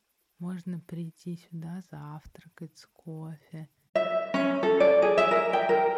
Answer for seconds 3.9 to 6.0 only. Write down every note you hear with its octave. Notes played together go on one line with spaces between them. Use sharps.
E5
C#4
A4
D5
G#4
E5
A#4
G5
A#4